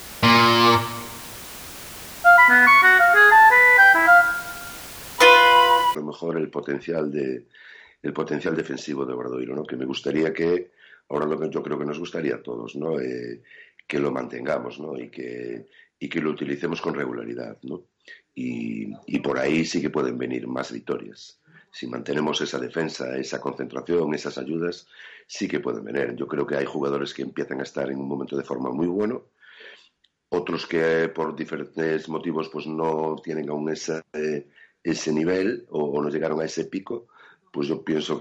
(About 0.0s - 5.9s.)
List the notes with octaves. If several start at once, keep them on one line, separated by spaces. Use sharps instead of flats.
A#2
F5
B5
B3
C#6
F#4
F5
G#4
A5
B4
G5
E4
F5
F4 B4 B5